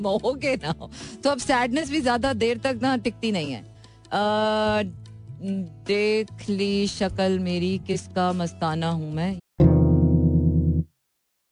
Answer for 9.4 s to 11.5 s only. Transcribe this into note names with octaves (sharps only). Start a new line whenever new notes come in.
E2 C3 D#3 F3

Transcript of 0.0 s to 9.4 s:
गए ना। तो अब सैडनेस भी ज़्यादा देर तक ना टिकती नहीं है। देख ली शक्ल मेरी, किसका मस्ताना हूँ मैं?